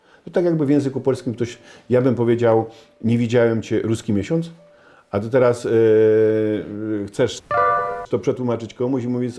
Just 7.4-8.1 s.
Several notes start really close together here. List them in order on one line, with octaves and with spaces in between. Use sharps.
D5 F5 B4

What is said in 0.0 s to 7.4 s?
To tak jakby w języku polskim ktoś, ja bym powiedział, nie widziałem Cię ruski miesiąc, a ty teraz e, chcesz